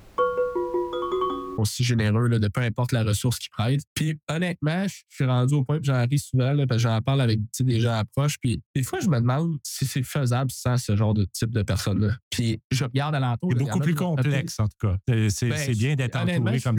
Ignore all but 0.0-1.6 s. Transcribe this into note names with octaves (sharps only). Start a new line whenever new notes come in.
B4 C#6
B4
F4
F4
B4 D#6
C#6
F#4 D#6
C#6
C#4 D#6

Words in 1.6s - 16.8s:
aussi généreux là, de peu importe la ressource qu'ils prêtent. Puis honnêtement, je suis rendu au point, que j'en ris souvent, là, parce que j'en parle avec des gens approches, puis des fois, je me demande si c'est faisable sans ce genre de type de personnes-là. Puis je regarde à l'entour. C'est beaucoup plus complexe, en tout cas. C'est ben, bien d'être entouré comme